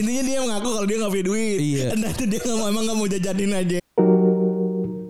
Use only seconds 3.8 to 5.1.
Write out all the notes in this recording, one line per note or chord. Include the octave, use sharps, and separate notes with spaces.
F#3 D#4 F#4 G4 A#4